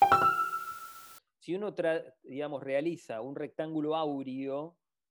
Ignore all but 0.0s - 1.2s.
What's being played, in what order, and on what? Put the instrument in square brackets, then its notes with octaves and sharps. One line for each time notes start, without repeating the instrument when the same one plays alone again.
[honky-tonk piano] G5
E6
F6